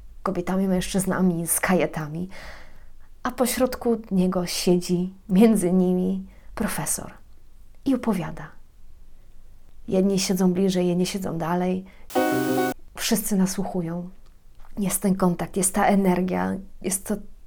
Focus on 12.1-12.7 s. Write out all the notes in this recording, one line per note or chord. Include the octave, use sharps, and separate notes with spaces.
C4 D#4 F#4
C3
C3
F#4